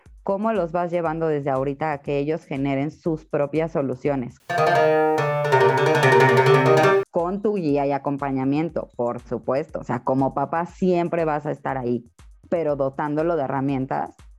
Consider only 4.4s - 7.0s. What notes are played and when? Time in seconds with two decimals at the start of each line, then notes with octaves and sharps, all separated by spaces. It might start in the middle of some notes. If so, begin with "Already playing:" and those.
4.50 F3
4.58 D#3
4.67 F3
4.75 D#3
5.18 D3
5.45 D3
5.52 C3
5.60 A#2
5.69 C3
5.78 D3
5.86 D#3
5.95 D3
6.03 C3
6.12 A#2
6.20 C3
6.29 A#2
6.37 C3
6.46 D3
6.54 C3
6.66 D#3
6.77 D#3
6.83 G3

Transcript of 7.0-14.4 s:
Con tu guía y acompañamiento, por supuesto. O sea, como papá siempre vas a estar ahí, pero dotándolo de herramientas